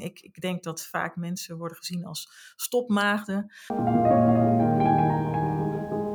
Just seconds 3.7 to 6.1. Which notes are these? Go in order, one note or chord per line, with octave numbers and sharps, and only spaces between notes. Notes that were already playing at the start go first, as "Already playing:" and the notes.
Already playing: G#3 A#3 G5
A#2
F5
A#2
D#5
A#2 C#5
A#2 F5
D#5
G#3
D#3 G5
G3 G5
G#5
D#3
G#5
D#3 A#5
D#3
G#5
G3
G#3
G#3
G#3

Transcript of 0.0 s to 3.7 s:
Ik, ik denk dat vaak mensen worden gezien als stopmaagden.